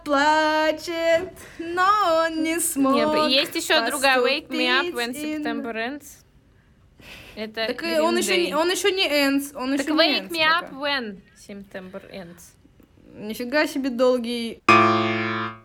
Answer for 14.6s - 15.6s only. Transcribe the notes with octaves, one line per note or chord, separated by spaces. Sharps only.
A2 F4 D6 D#7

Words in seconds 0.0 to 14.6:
плачет, но он не смог. Нет, есть еще другая Wake Me Up When September Ends. Это так он еще, он еще не ends. Он так еще Wake Me Up When September Ends. Нифига себе долгий